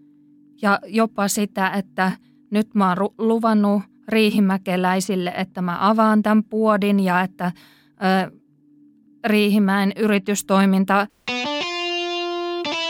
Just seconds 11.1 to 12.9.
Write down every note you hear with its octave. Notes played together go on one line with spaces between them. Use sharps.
B3
D4
F4
D4
E4